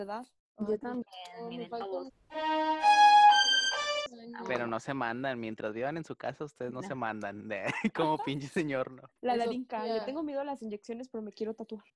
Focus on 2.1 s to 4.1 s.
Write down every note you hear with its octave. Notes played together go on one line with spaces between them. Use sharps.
D#4
G#5
G6
D5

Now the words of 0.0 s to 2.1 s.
edad. Yo también.